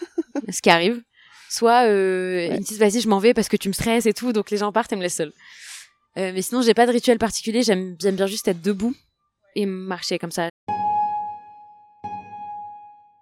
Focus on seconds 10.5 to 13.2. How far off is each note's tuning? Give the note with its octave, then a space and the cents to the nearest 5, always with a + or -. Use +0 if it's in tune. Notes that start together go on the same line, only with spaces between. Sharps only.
G#5 +10
G#5 +0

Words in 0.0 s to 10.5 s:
ce qui arrive, soit euh, ils me disent vas-y je m'en vais parce que tu me stresses et tout, donc les gens partent et me laissent seule. Euh, mais sinon j'ai pas de rituel particulier, j'aime j'aime bien juste être debout et marcher comme ça.